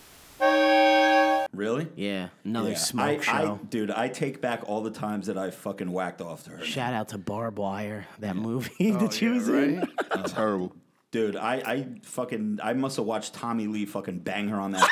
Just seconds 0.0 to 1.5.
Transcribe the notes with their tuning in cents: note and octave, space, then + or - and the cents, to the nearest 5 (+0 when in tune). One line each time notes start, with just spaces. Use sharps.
D#4 +0 C#5 +0 G5 +0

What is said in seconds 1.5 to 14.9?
Really? Yeah, another Yeah, smoke I, show. I, dude, I take back all the times that I fucking whacked off to her. Shout out to Barb Wire, that movie that oh, she yeah, was in. right? Terrible. Dude, I, I fucking I must have watched Tommy Lee fucking bang her on that